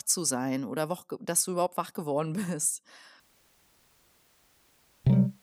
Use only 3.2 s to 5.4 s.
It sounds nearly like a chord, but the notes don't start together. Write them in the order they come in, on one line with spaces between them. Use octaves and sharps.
C3 F#3 G3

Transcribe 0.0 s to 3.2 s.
zu sein oder wach, dass du überhaupt wach geworden bist.